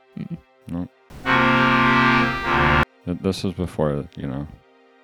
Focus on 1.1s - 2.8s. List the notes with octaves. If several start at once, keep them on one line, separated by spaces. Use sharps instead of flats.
C3 F3 A#3 F#4
G4
G4
D2 C3 F3 A#3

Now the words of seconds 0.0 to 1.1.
Mm. No.